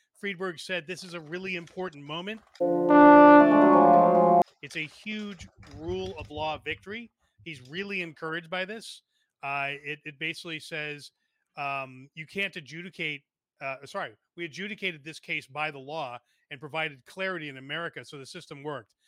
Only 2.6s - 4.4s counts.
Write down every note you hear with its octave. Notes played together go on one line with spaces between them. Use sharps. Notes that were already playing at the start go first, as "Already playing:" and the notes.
Already playing: D3 F3
D4
A3
G#3
F#3
F3
F3 G#3
F3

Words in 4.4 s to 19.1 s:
It's a huge rule of law victory. He's really encouraged by this. Uh, it, it basically says um, you can't adjudicate. Uh, sorry, we adjudicated this case by the law and provided clarity in America, so the system worked.